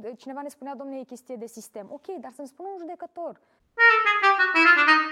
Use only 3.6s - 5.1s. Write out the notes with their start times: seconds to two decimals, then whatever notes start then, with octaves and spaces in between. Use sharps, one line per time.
3.79 A#4
3.90 A4
4.06 G#4
4.23 G4
4.39 F#4
4.55 E4
4.65 F4
4.77 D4
4.87 D#4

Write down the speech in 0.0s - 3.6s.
cineva ne spunea, domne, e chestie de sistem. Ok, dar să-mi spună un judecător